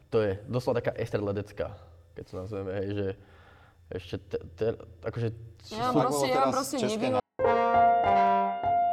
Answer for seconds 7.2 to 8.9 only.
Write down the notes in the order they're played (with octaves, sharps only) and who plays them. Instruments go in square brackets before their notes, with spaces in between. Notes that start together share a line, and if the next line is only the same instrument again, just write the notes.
[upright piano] C5
[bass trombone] A#3 [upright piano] A#4
[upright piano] F5
[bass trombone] G3 [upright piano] F5
[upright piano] F5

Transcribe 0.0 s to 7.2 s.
To je doslova taká Ester Ledecká, keď to nazveme, hej, že ešte te, te, akože Ja mám proste, ja mám proste nevýhodu.